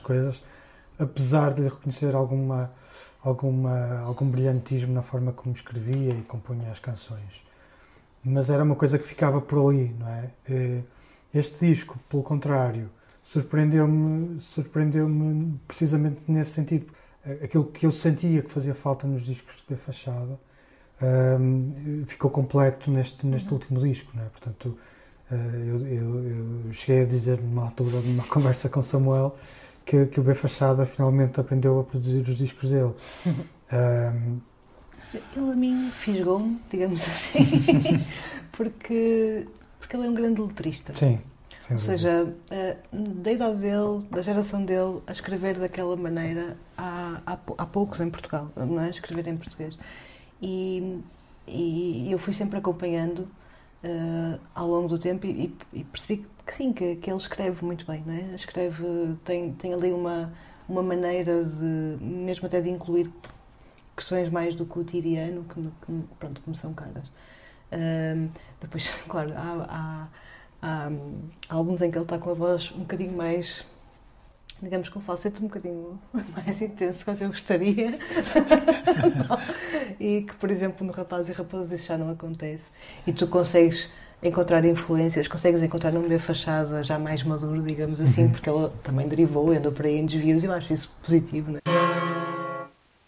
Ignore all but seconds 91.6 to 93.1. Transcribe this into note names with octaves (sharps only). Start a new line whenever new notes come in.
C#3 E3 F3